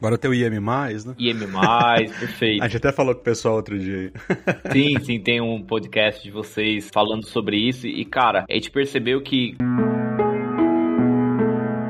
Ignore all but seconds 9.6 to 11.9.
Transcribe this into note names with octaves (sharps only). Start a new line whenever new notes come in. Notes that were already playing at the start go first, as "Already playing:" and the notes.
Already playing: B2
A3
G#4
E4
B2
A3